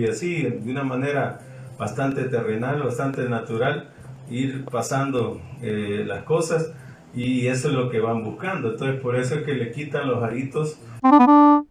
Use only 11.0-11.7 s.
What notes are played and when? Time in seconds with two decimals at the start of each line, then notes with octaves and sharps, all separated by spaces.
11.04 C4
11.12 D4
11.19 B3
11.27 D4